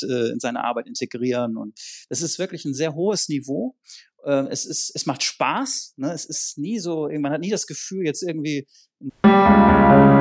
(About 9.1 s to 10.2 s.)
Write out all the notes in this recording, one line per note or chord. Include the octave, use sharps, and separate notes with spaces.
G3
C#2
C#2
C#3